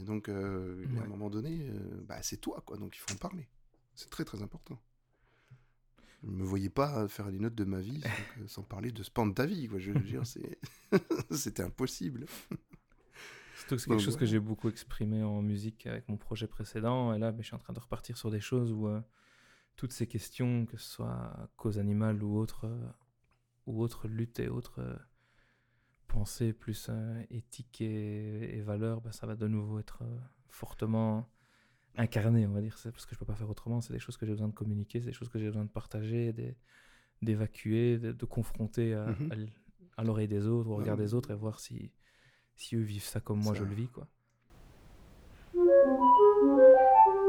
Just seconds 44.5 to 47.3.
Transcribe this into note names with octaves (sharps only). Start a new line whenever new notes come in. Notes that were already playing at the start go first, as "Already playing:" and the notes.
F4
C#5
C4
B5
G#4
C#4
C5
G5
A5
G4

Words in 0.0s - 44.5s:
Donc, euh, à un Ouais. moment donné, euh, bah, c'est toi, quoi, donc il faut en parler. C'est très, très important. Je me voyais pas faire les notes de ma vie sans, parler de ce pan de ta vie, quoi. Je veux dire. C'était impossible. Surtout que c'est quelque chose que j'ai beaucoup exprimé en musique avec mon projet précédent. Et là, ben, je suis en train de repartir sur des choses où euh, toutes ces questions, que ce soit cause animale ou autre, euh, ou autre lutte et autre euh, pensée plus euh, éthique et, et valeur, ben, ça va de nouveau être euh, fortement incarné, on va dire. C'est parce que je peux pas faire autrement. C'est des choses que j'ai besoin de communiquer, c'est des choses que j'ai besoin de partager, d'évacuer, de, de confronter à, Mhm. à l'oreille des autres, au regard Ouais. des autres et voir si, si eux vivent ça comme moi Ça- je le vis, quoi.